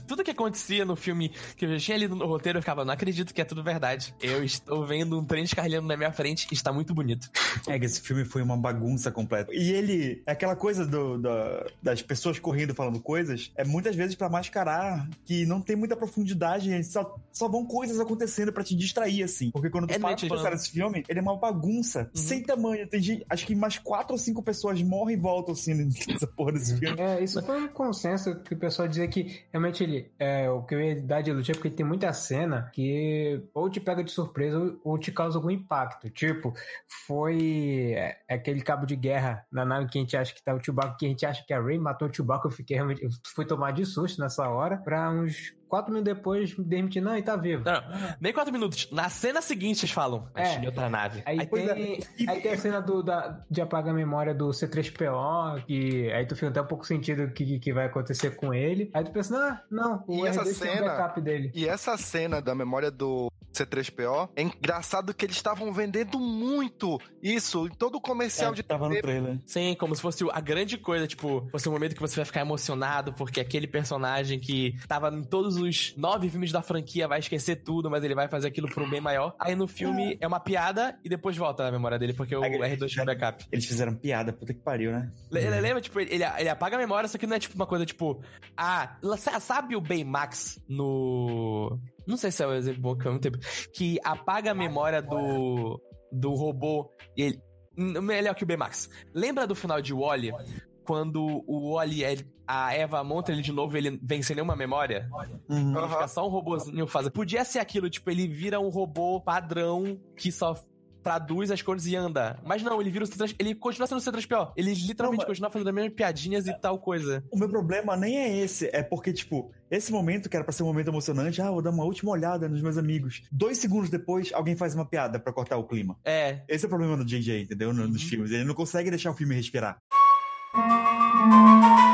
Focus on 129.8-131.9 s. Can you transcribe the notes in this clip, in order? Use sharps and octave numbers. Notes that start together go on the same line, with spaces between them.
C#6
A#3 C#6
D6
C#6
D6
A3 C#6
C6
C#6
A#5
B5